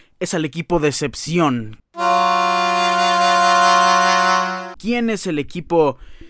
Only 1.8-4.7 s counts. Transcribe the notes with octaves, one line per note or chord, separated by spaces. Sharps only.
F#3 F4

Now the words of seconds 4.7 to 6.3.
¿Quién es el equipo